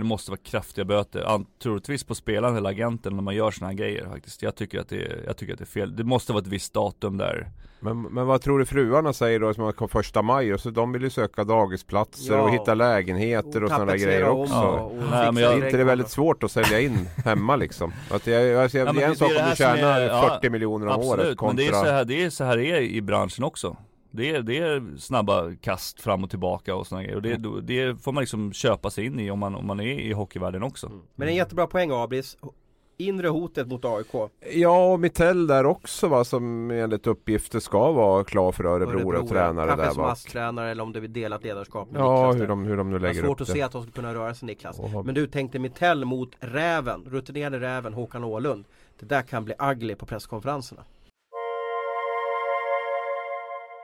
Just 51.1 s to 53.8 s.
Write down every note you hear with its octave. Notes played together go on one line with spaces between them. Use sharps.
A#4 C#5 F5 C6